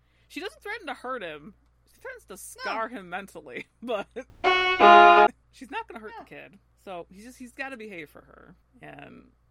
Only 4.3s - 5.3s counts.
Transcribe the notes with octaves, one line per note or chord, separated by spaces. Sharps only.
F#4
G#3 F4